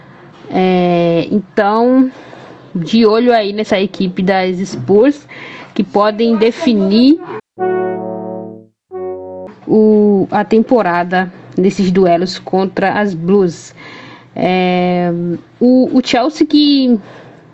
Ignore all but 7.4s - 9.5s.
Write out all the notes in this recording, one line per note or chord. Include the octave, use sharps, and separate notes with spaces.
A2 F#3 F#4
F#2 F#3 F#4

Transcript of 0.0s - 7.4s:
É, então, de olho aí nessa equipe das Spurs que podem definir